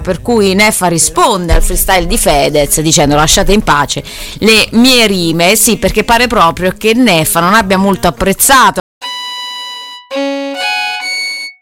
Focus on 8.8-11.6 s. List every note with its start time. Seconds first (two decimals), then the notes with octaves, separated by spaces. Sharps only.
9.02 B5
10.11 C#4
10.56 F#5 G#5
11.02 C#7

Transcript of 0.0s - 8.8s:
per cui Neffa risponde al freestyle di Fedez dicendo lasciate in pace le mie rime sì perché pare proprio che Neffa non abbia molto apprezzato